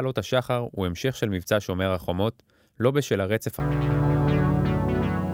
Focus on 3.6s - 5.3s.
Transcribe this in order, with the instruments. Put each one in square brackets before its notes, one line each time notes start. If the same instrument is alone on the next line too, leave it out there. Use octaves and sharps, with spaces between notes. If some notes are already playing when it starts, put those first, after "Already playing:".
Already playing: [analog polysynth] B1 B2 [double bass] D3
[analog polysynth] B1 B2
B2
A2
F#2
F#2 F#3
A2 A3
B3
A3
[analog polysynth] F#2 F#3 [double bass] E3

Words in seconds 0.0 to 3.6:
עלות השחר הוא המשך של מבצע שומר החומות, לא בשל הרצף